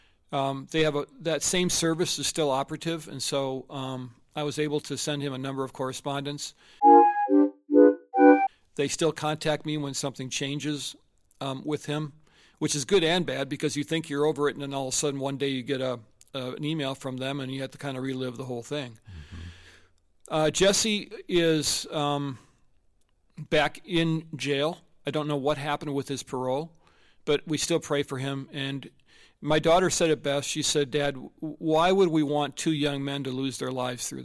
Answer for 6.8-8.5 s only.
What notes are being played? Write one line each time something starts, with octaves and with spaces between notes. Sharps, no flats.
D4 F4 A#4 G#5
D4 G4 C5
D4 F4 G#4 B4
D4 F#4 B4 G5